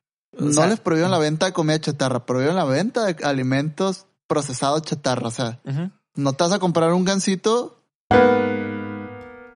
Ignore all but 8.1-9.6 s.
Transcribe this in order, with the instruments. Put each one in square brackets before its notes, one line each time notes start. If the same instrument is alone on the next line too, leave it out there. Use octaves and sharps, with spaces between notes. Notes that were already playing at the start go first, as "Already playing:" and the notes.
[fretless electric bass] G#2 [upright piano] A#3 B3 [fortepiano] B4 F#5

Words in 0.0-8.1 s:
O no sea, les prohibieron la venta de comida chatarra, prohibieron la venta de alimentos procesados chatarra. O sea, ujú. No te vas a comprar un gansito